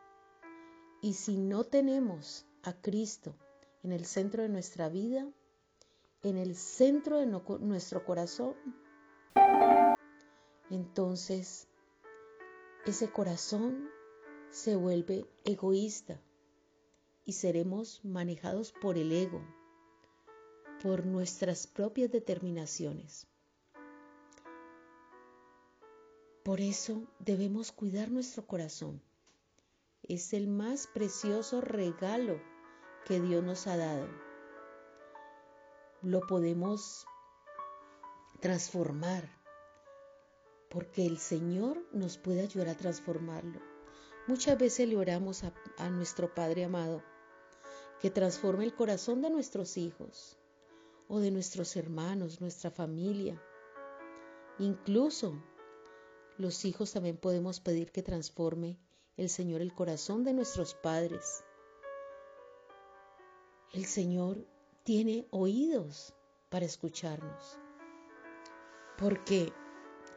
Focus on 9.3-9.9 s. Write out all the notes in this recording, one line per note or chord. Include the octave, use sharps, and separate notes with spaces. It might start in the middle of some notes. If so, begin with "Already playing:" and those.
G4 G5
D4
F5
D4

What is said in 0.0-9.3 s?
Y si no tenemos a Cristo en el centro de nuestra vida, en el centro de nuestro corazón,